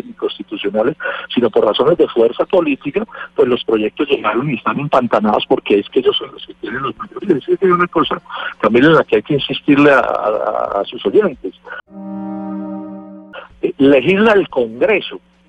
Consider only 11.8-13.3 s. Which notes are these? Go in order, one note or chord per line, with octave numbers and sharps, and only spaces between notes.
G3 D#4